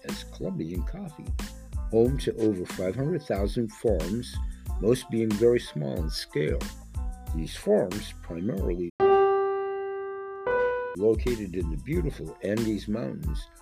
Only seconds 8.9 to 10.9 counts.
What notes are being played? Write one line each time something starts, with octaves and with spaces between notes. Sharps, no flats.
G4
B4